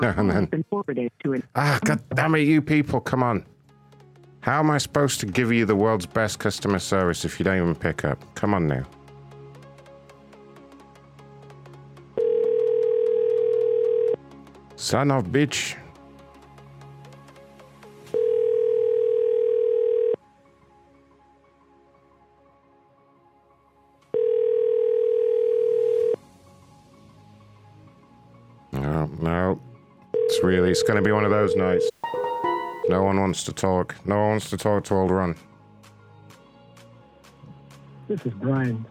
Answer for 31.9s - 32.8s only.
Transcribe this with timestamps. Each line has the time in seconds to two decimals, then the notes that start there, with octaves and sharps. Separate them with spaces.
32.04 A#5
32.14 G#4 B4
32.24 A#5
32.44 F4 B5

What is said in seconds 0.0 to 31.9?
now and then. Been forwarded to an Ah, god damn it, you people, come on. How am I supposed to give you the world's best customer service if you don't even pick up? Come on now. Son of bitch. No, no. It's really, it's going to be one of those nights.